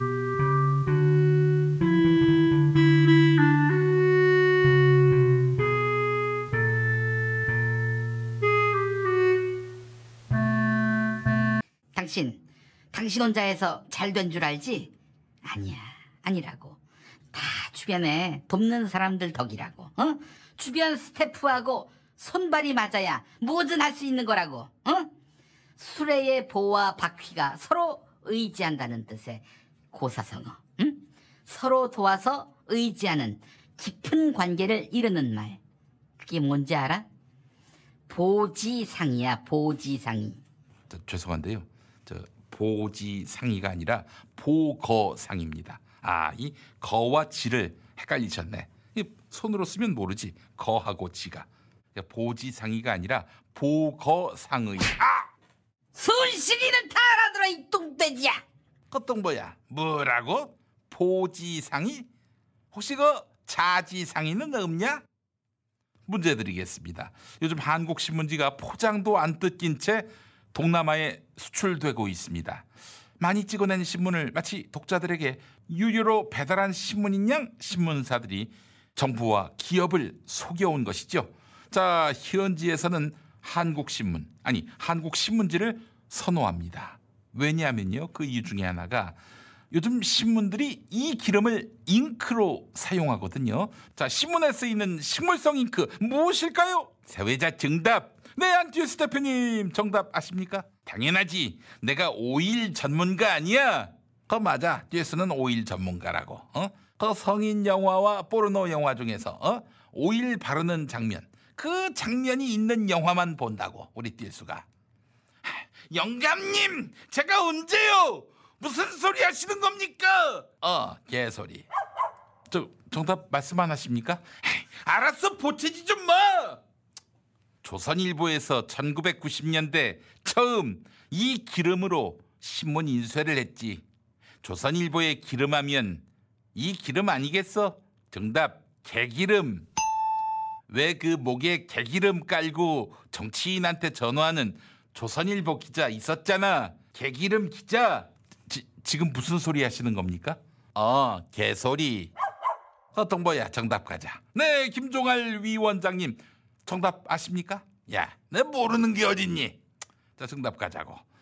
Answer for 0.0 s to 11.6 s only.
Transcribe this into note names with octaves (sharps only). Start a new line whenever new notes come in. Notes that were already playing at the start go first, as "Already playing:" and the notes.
Already playing: B2 G4
C#3
D3 F#4
F3 E4
E3
D3
D#3
D3
D3 E4
E4
D4
F#4
C#3
C3
B2 G#4
A#2 A4
A#2
G#4
G4
F#4
B2 A3
B2 A3